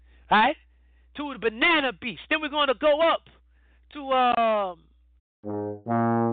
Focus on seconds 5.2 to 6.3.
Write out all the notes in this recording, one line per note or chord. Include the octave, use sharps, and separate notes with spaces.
G#2
A#2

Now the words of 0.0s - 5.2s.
right? To the Banana Beach. Then we're going to go up to, um,